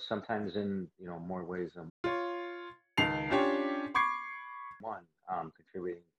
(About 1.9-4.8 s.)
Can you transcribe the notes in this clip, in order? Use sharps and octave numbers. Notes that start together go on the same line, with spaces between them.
F4 C#5
C#2 D#3 A5 C7 F7
C#4 D4 F4 G4 C#5
B5 C#6 D6 G#6 C7